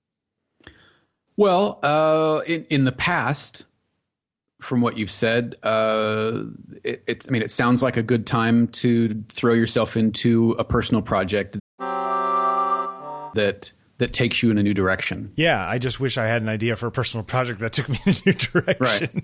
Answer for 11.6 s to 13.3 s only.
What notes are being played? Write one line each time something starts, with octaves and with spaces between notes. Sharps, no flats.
F#3 C4 G4
E5 D6
D3 D5 A#5